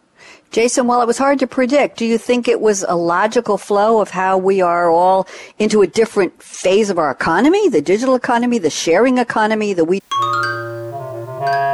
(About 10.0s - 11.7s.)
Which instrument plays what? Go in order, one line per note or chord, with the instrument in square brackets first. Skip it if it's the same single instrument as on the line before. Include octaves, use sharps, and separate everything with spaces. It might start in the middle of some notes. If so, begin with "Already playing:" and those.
[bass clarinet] A#2 [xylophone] C#6
[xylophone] D#6
F6
G6
[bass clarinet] C#3
C3
A#2
C3
C#3
[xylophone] G6
G#6